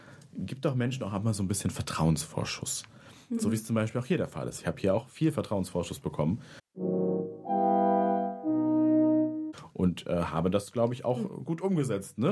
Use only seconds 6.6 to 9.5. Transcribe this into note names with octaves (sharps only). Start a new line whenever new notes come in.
A1 C3 D#3 F#3
G3 B3 E4 B4 F5 G5
B2 D#4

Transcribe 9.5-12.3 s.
und äh, habe das, glaube ich, auch gut umgesetzt, ne?